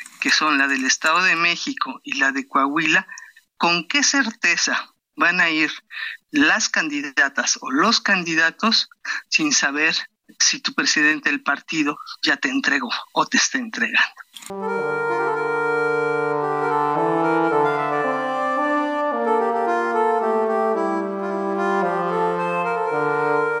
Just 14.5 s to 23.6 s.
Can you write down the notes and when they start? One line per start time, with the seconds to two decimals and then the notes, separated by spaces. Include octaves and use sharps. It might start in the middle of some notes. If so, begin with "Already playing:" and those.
Already playing: G3
14.61 A4
14.67 A#4
14.80 D3
15.10 F4
15.18 G4
15.26 A4
15.34 A#4
16.42 G4
16.61 A#4
16.70 A4
16.96 E3 A4
17.23 A#4
17.42 A#4
17.51 D3 A4
17.64 F5
17.77 E5
17.91 D5
18.04 C4
18.58 D4
19.12 A#3
19.26 A4
19.40 G4
19.53 G4
19.67 F4
19.94 A4
20.21 A3 G4
20.48 G4
20.75 G3 E4
21.21 F4
21.29 E4
21.57 F4
21.83 F3 G4
22.05 G4
22.11 A4
22.37 C5
22.65 A#4
22.75 A4
22.86 A#4
22.92 D3